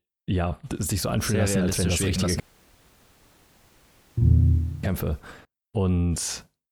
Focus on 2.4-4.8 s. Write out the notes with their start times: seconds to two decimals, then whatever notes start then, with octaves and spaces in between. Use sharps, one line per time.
4.17 A#2
4.21 E2
4.26 D3